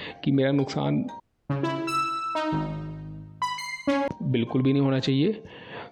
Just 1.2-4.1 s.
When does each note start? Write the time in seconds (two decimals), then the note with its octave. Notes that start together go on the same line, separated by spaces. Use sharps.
1.49 C#3
1.63 E4
1.87 E6
2.35 D#4
2.52 G#1
3.42 B5
3.58 C7
3.87 C#4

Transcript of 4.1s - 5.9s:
बिल्कुल भी नहीं होना चाहिए।